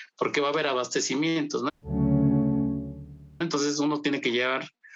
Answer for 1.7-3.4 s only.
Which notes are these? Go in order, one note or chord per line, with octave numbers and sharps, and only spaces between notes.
D2 C#3 F#3 A3 C#4